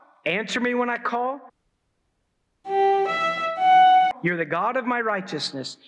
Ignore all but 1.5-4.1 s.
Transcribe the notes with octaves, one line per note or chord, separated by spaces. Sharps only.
G4
E5
F#5